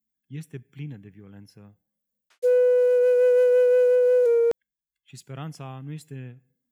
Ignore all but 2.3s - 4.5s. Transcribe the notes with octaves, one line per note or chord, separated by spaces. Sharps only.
B4
A#4